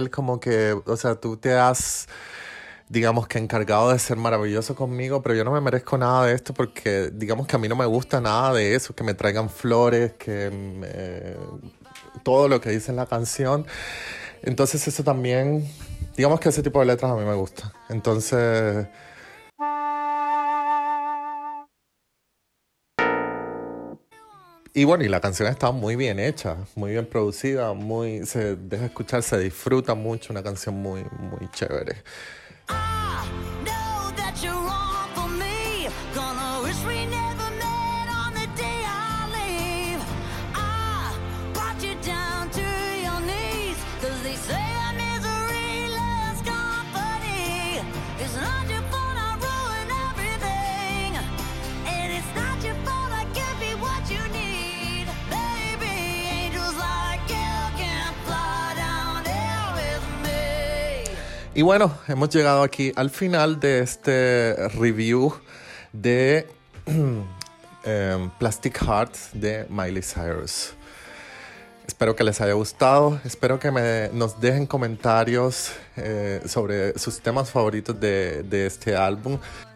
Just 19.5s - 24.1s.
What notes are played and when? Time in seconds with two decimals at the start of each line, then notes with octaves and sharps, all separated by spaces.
19.59 D4 A5
22.99 A#1 B3 A4 A#4